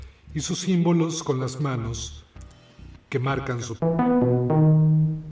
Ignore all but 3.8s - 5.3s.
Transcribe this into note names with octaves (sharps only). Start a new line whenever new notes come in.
E3
B3
B2
D#3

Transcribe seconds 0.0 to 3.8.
y sus símbolos con las manos marcan su